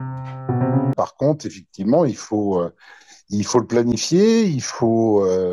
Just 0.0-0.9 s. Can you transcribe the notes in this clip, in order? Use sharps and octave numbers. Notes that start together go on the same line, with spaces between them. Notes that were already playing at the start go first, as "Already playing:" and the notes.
Already playing: C3
B2
C3
C#3